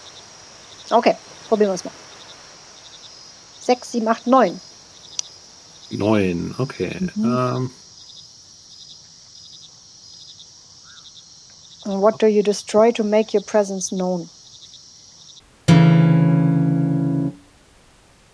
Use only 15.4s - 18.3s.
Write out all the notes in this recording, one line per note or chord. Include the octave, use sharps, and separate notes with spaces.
D2 C#3 E3 C#4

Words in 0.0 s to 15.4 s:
Okay, probieren wir es mal. 6, 7, 8, 9. Neun, okay. Ähm, What do you destroy to make your presence known?